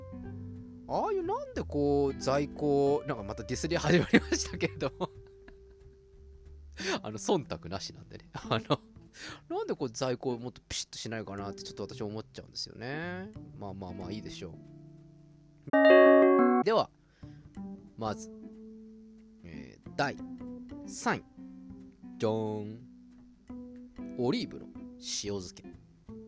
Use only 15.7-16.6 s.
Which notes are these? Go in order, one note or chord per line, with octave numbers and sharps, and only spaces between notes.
C#4 D#5
D#5
F#4 C#5
C#4
F#4
B3 F#5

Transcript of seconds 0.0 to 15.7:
ああいうなんでこう在庫なんかまたディスり始まりましたけれど。もあの忖度なしなんでね。あのなんでこう在庫をもっとピシッとしないかなってちょっと私思っちゃうんですよね。まあまあまあいいでしょう。